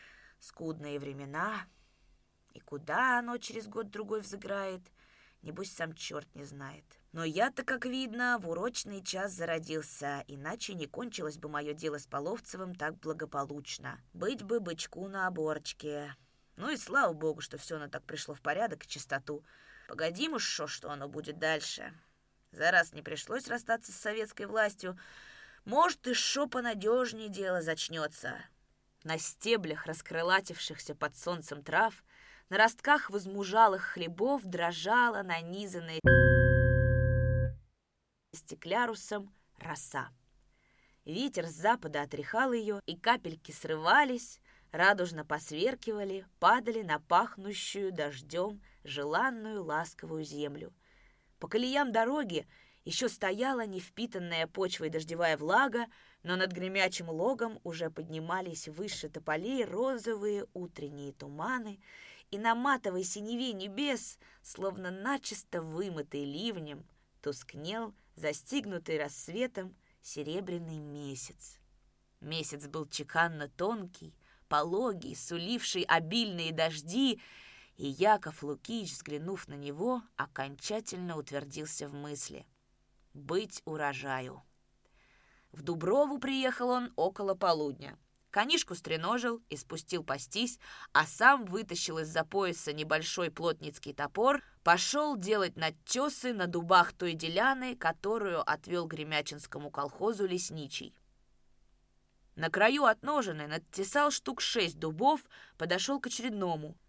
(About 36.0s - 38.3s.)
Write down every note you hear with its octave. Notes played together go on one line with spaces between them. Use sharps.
G#1 F2 B2 C5 G6 G#6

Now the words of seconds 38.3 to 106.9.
стеклярусом роса. Ветер с запада отряхал ее, и капельки срывались, радужно посверкивали, падали на пахнущую дождем желанную ласковую землю. По колеям дороги еще стояла невпитанная почвой дождевая влага, но над гремячим логом уже поднимались выше тополей розовые утренние туманы, и на матовой синеве небес, словно начисто вымытый ливнем, тускнел, застигнутый рассветом, серебряный месяц. Месяц был чеканно тонкий, пологий, суливший обильные дожди, и Яков Лукич, взглянув на него, окончательно утвердился в мысли. «Быть урожаю». В Дуброву приехал он около полудня. Конишку стреножил и спустил пастись, а сам вытащил из-за пояса небольшой плотницкий топор, пошел делать надтесы на дубах той деляны, которую отвел Гремячинскому колхозу лесничий. На краю отножины надтесал штук шесть дубов, подошел к очередному.